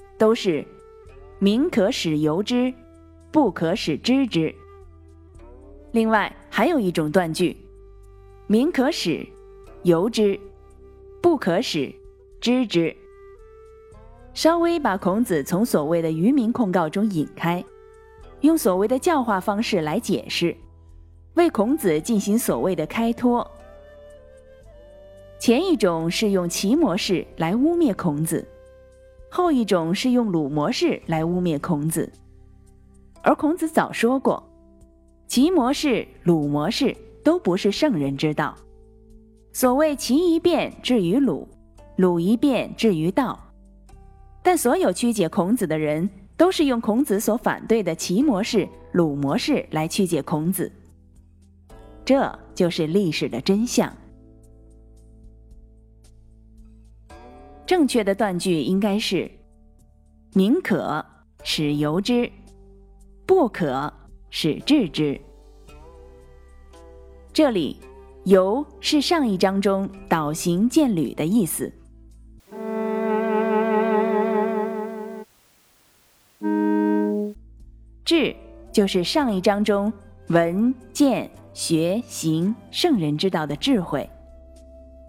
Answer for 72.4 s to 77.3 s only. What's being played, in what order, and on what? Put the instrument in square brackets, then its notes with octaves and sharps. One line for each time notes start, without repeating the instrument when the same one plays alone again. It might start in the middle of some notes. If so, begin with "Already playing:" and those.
[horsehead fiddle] G3 A3
[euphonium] G#3 [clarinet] D#4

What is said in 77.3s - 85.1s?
，“治”就是上一章中闻见学行圣人之道的智慧。